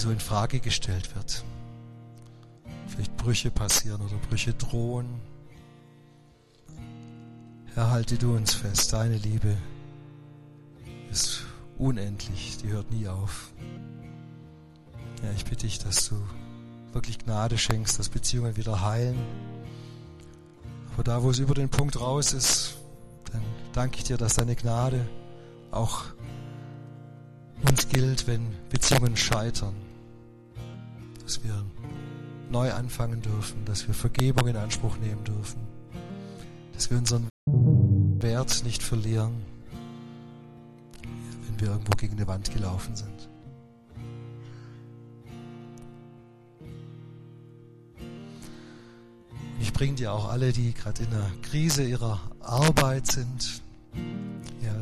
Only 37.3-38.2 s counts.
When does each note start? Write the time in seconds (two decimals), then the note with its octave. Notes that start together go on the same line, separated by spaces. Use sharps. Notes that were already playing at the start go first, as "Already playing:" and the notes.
37.47 D3
37.53 B2
37.60 A2
37.66 D#3
37.73 G2